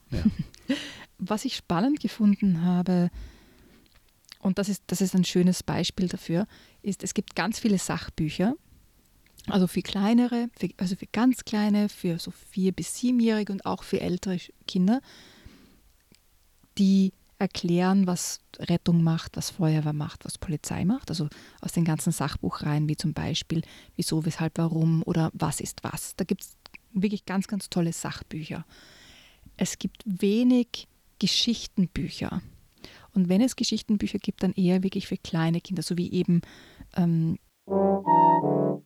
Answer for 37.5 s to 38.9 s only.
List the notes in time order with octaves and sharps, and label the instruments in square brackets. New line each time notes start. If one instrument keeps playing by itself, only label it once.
[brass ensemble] F#2 G3
E3 F#3 D4 E5 A5 A#5
D3 E3 F#3 G#3